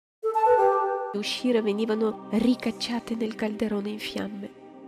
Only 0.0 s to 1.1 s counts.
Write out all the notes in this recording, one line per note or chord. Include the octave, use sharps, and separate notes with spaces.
A4
A5
B4
G4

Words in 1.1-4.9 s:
uscire venivano ricacciate nel calderone in fiamme.